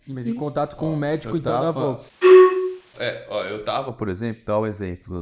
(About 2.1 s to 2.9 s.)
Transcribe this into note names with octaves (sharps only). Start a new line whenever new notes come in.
F#4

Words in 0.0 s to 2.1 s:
Mas e- em contato com o médico Eu então da.